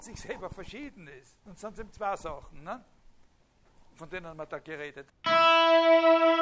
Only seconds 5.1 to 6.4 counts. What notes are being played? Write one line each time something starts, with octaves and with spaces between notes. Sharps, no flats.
E4